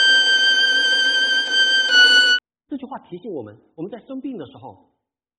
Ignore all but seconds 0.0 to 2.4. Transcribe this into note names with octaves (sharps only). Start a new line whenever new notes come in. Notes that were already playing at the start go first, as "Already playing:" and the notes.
Already playing: G6
G6
F#6